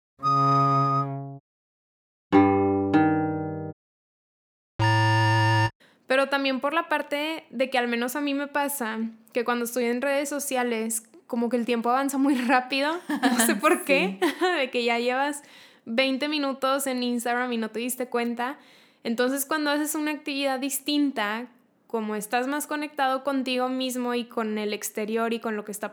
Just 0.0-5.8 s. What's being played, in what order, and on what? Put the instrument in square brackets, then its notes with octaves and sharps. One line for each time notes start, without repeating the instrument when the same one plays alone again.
[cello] C#3 [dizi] D#6
[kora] G2 G3
D#3
[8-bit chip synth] A2 A#5 A6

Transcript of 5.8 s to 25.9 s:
Pero también por la parte de que al menos a mí me pasa que cuando estoy en redes sociales como que el tiempo avanza muy rápido, no sé por qué, de que ya llevas 20 minutos en Instagram y no te diste cuenta. Entonces cuando haces una actividad distinta, como estás más conectado contigo mismo y con el exterior y con lo que está